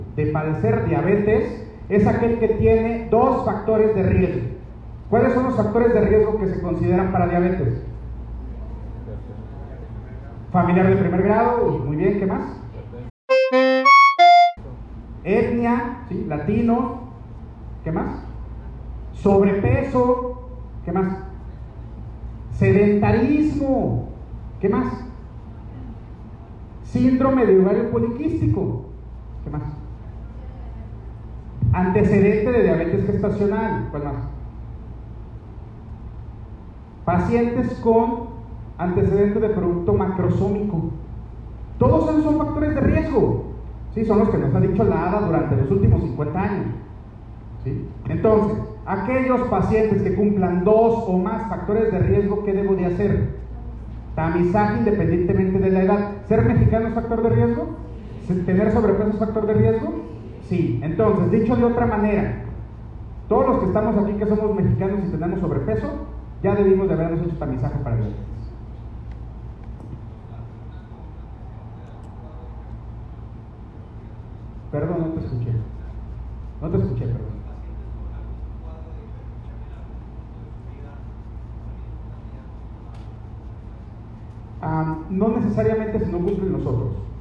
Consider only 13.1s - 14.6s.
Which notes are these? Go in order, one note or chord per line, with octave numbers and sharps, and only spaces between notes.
C5
C4
C#6
F5